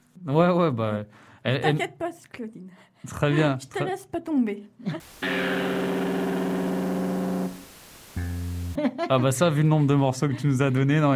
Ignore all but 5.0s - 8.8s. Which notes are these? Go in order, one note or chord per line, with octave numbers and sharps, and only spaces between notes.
F#2 C3
F2